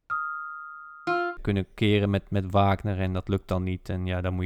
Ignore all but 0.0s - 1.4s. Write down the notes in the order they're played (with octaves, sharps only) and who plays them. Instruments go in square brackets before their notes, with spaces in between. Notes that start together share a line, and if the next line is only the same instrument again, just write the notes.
[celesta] D#6 F6
[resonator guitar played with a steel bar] F4 [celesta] E6 F6